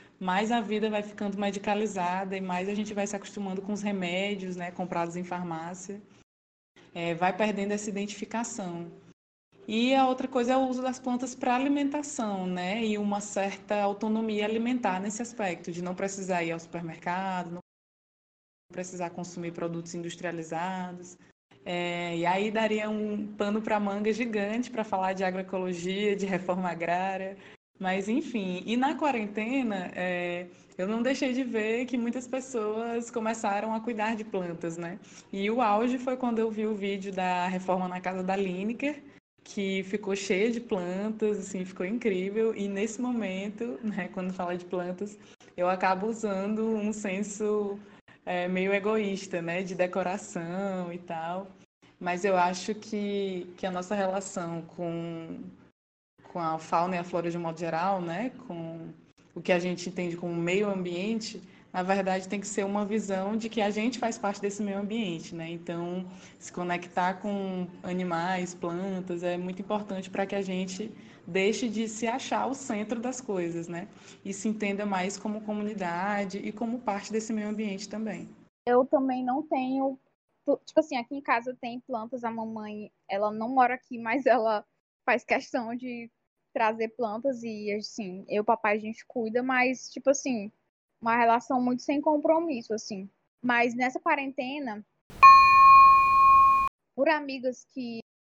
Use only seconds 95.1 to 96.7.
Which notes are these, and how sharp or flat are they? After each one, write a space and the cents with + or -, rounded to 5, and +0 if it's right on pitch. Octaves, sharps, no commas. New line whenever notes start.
C#6 -40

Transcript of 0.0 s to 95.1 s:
mais a vida vai ficando medicalizada e mais a gente vai se acostumando com os remédios, né, comprados em farmácia. é, vai perdendo essa identificação. E a outra coisa é o uso das plantas para alimentação, né? E uma certa autonomia alimentar nesse aspecto, de não precisar ir ao supermercado, não precisar consumir produtos industrializados. É, e aí daria um pano para manga gigante para falar de agroecologia, de reforma agrária. Mas, enfim, e na quarentena, é, eu não deixei de ver que muitas pessoas começaram a cuidar de plantas, né? E o auge foi quando eu vi o vídeo da reforma na casa da Lineker, que ficou cheia de plantas, assim, ficou incrível. E nesse momento, né, quando fala de plantas, eu acabo usando um senso é, meio egoísta, né, de decoração e tal. Mas eu acho que, que a nossa relação com, com a fauna e a flora de um modo geral, né, com o que a gente entende como meio ambiente, na verdade tem que ser uma visão de que a gente faz parte desse meio ambiente, né? Então, se conectar com animais, plantas é muito importante para que a gente deixe de se achar o centro das coisas, né? E se entenda mais como comunidade e como parte desse meio ambiente também. Eu também não tenho, tipo assim, aqui em casa tem plantas, a mamãe, ela não mora aqui, mas ela faz questão de trazer plantas e assim, eu e o papai a gente cuida, mas tipo assim, uma relação muito sem compromisso, assim. Mas nessa quarentena,